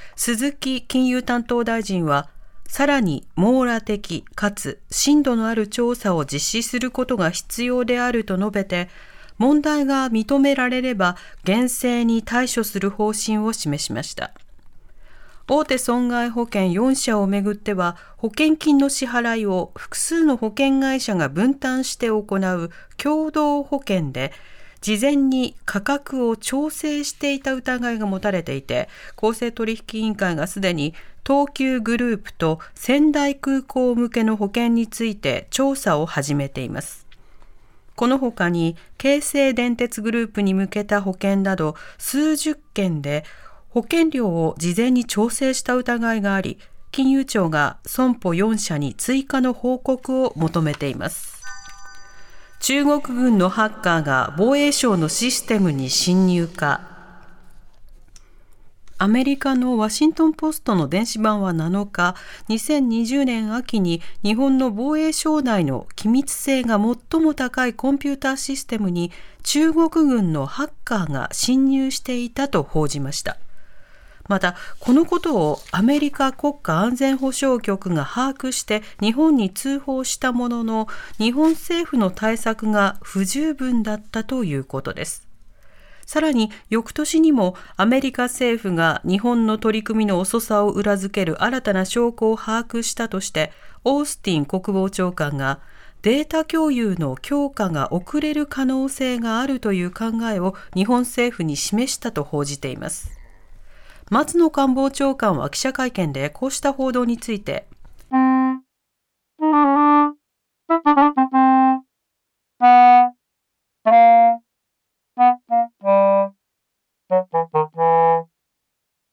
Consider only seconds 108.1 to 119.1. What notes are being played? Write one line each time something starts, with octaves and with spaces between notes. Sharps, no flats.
C4
D#4
D4
C#4
D4
E4
D4
C#4
D4
C4
C4
B3
A3
A#3
B3
A#3
G3
F#3
E3
D#3
E3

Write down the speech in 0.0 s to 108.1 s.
鈴木金融担当大臣はさらに網羅的かつ深度のある調査を実施することが必要であると述べて、問題が認められれば厳正に対処する方針を示しました。大手損害保険4社をめぐっては保険金の支払いを複数の保険会社が分担して行う共同保険で 事前に価格を調整していた疑いが持たれていて公正取引委員会がすでに東急グループと仙台空港向けの保険について調査を始めています。この他に京成電鉄グループに向けた保険など数十件で保険料を事前に調整した疑いがあり、金融庁が損保4社に追加の報告を求めています。中国軍のハッカーが防衛省のシステムに侵入か アメリカのワシントン・ポストの電子版は7日、2020年秋に日本の防衛省内の機密性が最も高いコンピューターシステムに 中国軍のハッカーが侵入していたと報じました。また、このことをアメリカ国家安全保障局が把握して日本に通報したものの、日本政府の対策が不十分だったということです。さらに翌年にもアメリカ政府が日本の取り組みの遅さを裏付ける新たな証拠を把握したとしてオースティン国防長官がデータ共有の強化が遅れる可能性があるという考えを日本政府に示したと報じています。松野官房長官は記者会見でこうした報道について